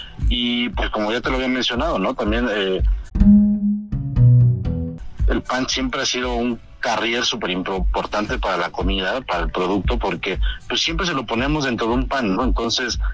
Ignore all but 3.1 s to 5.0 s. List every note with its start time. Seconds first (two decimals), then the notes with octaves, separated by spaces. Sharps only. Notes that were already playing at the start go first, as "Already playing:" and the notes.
3.15 F#3
3.20 G#3
3.92 C#3
4.16 B2
4.40 F#2
4.65 E2